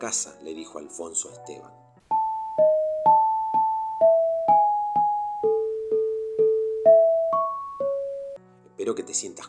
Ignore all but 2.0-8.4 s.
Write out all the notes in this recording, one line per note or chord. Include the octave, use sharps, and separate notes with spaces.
A5
D#5
A5
A5
E5
G#5
G#5
A4
A4
A4
E5
C#6
C#5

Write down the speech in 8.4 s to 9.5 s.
Espero que te sientas